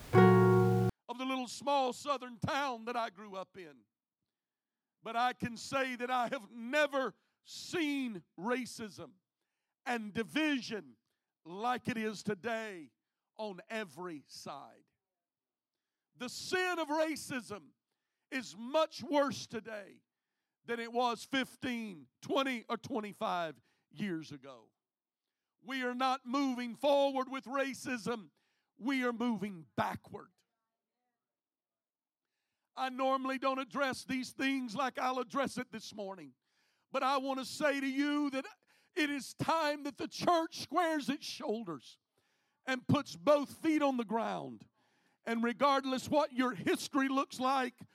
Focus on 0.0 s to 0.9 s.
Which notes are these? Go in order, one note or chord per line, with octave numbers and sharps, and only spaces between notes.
A#2 F#3 F#4 A#4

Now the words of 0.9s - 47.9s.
of the little small southern town that I grew up in. But I can say that I have never seen racism and division like it is today on every side. The sin of racism is much worse today than it was 15, 20, or 25 years ago. We are not moving forward with racism, we are moving backward. I normally don't address these things like I'll address it this morning, but I want to say to you that it is time that the church squares its shoulders and puts both feet on the ground and regardless what your history looks like,